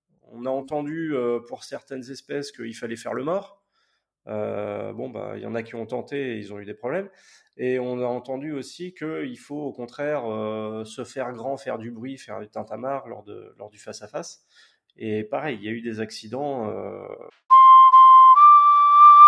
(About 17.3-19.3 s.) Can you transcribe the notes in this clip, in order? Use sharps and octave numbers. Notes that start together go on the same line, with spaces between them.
C6
C6
D6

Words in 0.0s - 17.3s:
On a entendu euh, pour certaines espèces qu'il fallait faire le mort. bon, bah, il y en a qui ont tenté et ils ont eu des problèmes. Et on a entendu aussi qu'il faut, au contraire, se faire grand, faire du bruit, faire du tintamarre lors de lors du face à face. Et pareil, il y a eu des accidents euh,